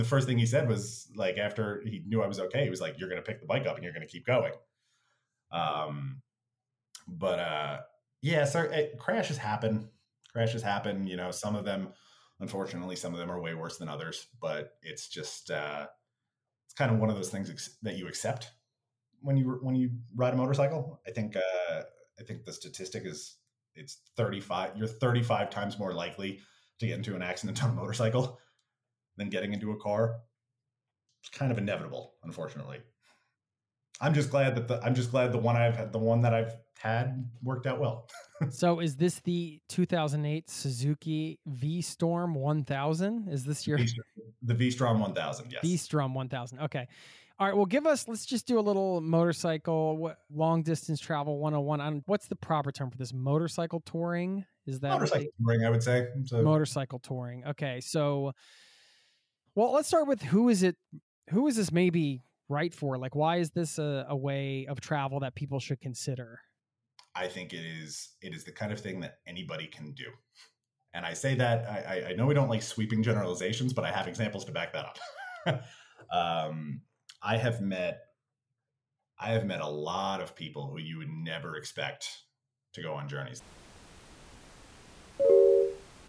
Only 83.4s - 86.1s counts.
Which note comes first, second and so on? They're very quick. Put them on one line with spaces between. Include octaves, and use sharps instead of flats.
C#5 A#4 G4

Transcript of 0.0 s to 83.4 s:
the first thing he said was like after he knew i was okay he was like you're gonna pick the bike up and you're gonna keep going. Um but uh yeah so it, crashes happen. Crashes happen you know some of them unfortunately some of them are way worse than others but it's just uh it's kind of one of those things ex- that you accept when you when you ride a motorcycle. I think uh i think the statistic is it's 35 you're 35 times more likely to get into an accident on a motorcycle than getting into a car. It's kind of inevitable, unfortunately. I'm just glad that the I'm just glad the one I've had the one that I've had worked out well. so is this the 2008 Suzuki V Storm 1000? Is this your The V Strom 1000, yes. V Strom 1000? Okay. All right. Well, give us. Let's just do a little motorcycle what, long distance travel 101. On what's the proper term for this? Motorcycle touring? Is that Motorcycle touring, I would say. So, motorcycle touring? Okay. So, well, let's start with who is it? Who is this maybe right for? Like, why is this a, a way of travel that people should consider? I think it is it is the kind of thing that anybody can do. And I say that I, I- know we don't like sweeping generalizations, but I have examples to back that up. um, I have met I have met a lot of people who you would never expect to go on journeys